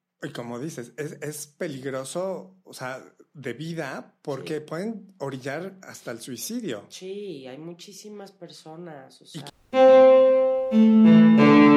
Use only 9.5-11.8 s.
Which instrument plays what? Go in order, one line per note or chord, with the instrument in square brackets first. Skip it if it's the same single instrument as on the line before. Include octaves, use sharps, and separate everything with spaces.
[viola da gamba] C4
A3
E3
D3